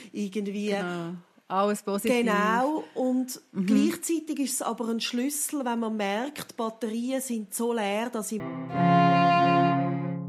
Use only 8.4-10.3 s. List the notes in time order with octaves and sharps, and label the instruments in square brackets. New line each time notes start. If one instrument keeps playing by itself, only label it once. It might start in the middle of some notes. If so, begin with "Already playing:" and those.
Already playing: [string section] C3 E3
[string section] C#3 F3 [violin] F4
[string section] C#3 F3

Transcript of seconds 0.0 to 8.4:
irgendwie... Genau. Alles positiv. Genau. Und mhm. gleichzeitig ist es aber ein Schlüssel, wenn man merkt, Batterien sind so leer, dass ich